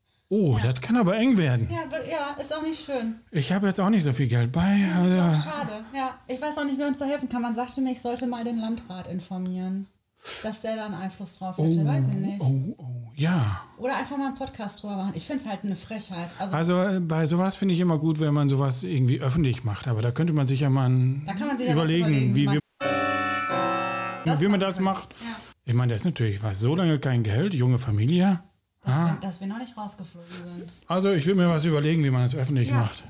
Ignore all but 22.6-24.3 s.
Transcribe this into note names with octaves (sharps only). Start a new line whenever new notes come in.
G2 C#4 F#4 D5 F#5 E6
A#2 F#3 C4 E4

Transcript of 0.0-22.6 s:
Oh, das kann aber eng werden. Ja, ja, ist auch nicht schön. Ich habe jetzt auch nicht so viel Geld bei. Also, Schade. Ja, ich weiß auch nicht, wer uns da helfen kann. Man sagte mir, ich sollte mal den Landrat informieren. Dass der da einen Einfluss drauf hätte, weiß ich nicht. oh, oh, ja. Oder einfach mal einen Podcast drüber machen. Ich finde es halt eine Frechheit. Also, Also äh, bei sowas finde ich immer gut, wenn man sowas irgendwie öffentlich macht. Aber da könnte man sich ja mal sich ja überlegen, überlegen, wie, wie man wie,